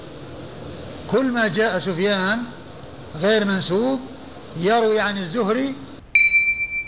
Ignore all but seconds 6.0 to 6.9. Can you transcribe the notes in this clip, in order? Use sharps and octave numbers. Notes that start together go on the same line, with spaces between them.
D7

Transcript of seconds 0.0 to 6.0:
كل ما جاء سفيان غير منسوب يروي عن الزهري